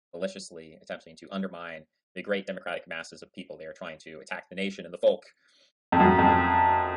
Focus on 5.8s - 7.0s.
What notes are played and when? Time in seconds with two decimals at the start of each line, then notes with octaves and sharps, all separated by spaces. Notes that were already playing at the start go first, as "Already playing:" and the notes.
5.92 F2
6.00 F#2
6.19 F2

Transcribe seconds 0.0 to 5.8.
maliciously attempting to undermine the great democratic masses of people. They are trying to attack the nation and the folk.